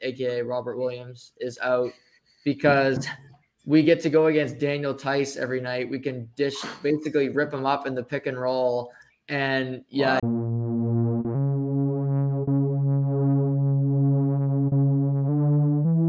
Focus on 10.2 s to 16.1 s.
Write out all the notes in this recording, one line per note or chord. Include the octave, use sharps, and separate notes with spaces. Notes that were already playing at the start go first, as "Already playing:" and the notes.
A#2
A#2
C#3
C#3
C#3
D3
E3